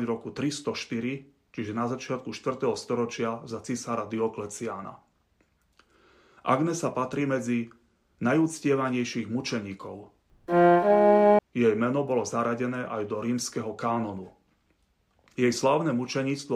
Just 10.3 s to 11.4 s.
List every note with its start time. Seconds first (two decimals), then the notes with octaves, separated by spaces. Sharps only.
10.50 F3
10.86 G#3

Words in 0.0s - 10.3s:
v roku 304, čiže na začiatku 4. storočia za cisára Diokleciána. Agnesa patrí medzi najúctievanejších mučeníkov.